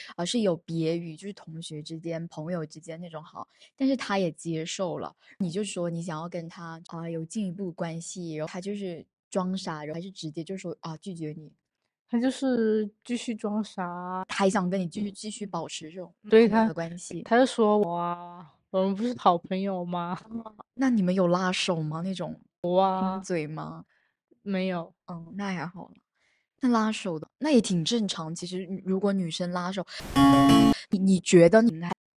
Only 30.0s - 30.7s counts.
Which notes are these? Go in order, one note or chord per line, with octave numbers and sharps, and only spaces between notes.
C#3 C#4
C#3
A3 E4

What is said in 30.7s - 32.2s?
你你觉得你还？